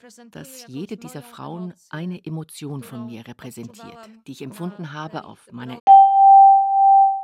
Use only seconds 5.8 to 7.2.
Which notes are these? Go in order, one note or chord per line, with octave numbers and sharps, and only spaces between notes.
G5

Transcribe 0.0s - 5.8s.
dass jede dieser Frauen eine Emotion von mir repräsentiert, die ich empfunden habe auf meiner